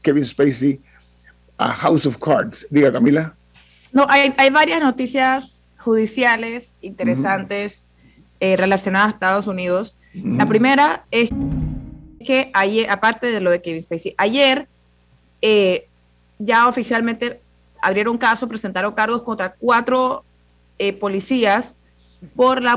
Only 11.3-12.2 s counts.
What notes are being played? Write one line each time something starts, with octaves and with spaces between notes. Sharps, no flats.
C#4
D#3
C4
D#4